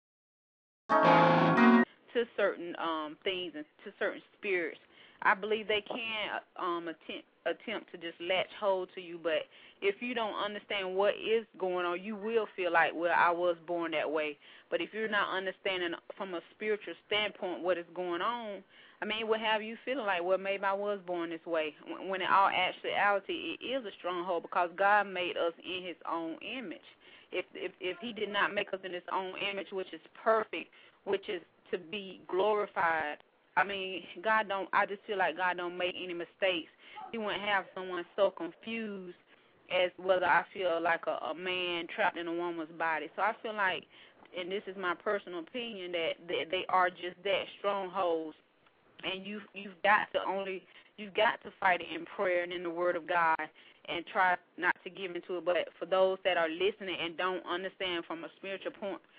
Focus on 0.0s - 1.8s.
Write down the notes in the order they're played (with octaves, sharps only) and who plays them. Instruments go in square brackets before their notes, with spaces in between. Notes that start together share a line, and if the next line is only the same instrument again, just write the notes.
[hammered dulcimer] A3 C#4 D#4
[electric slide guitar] A2 E3 C5 [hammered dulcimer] C4 C#4 E4
[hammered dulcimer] F#3
[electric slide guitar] A#3 [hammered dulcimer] B3 A#4 C5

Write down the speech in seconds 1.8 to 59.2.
to certain um things and to certain spirits, I believe they can um attempt attempt to just latch hold to you, but if you don't understand what is going on, you will feel like, well, I was born that way. But if you're not understanding from a spiritual standpoint what is going on, I mean, it will have you feeling like, well, maybe I was born this way. When in all actuality, it is a stronghold because God made us in His own image. If if if He did not make us in His own image, which is perfect, which is to be glorified, I mean, God don't. I just feel like God don't make any mistakes. He wouldn't have someone so confused as whether I feel like a, a man trapped in a woman's body. So I feel like, and this is my personal opinion, that, that they are just that strongholds, and you you've got to only you've got to fight it in prayer and in the Word of God, and try not to give into it. But for those that are listening and don't understand from a spiritual point